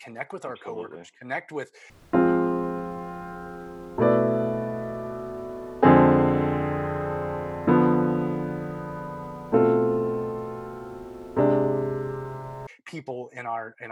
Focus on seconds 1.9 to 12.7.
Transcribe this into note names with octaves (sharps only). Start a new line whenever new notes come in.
F3 G#3 C4 F4
B2 A3 E4 B4 D5
F2 D3 G#3 C4 G#4
D3 F3 B3
B2 A3 C4 F4 A4
C3 G#3 D4